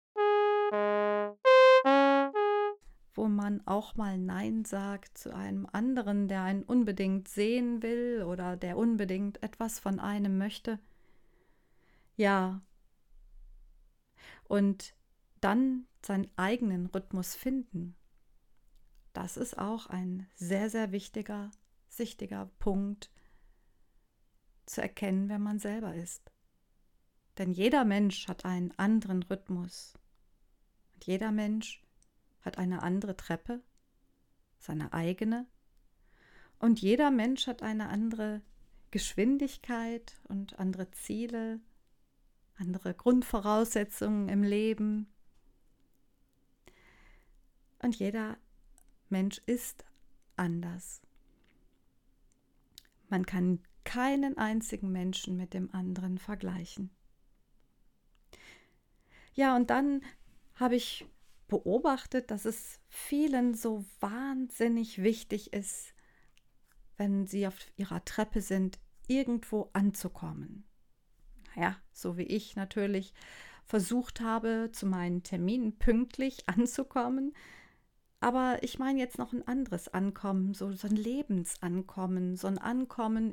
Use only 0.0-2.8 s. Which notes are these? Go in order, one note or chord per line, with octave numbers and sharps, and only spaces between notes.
G#4
G#3
C5
C#4
G#4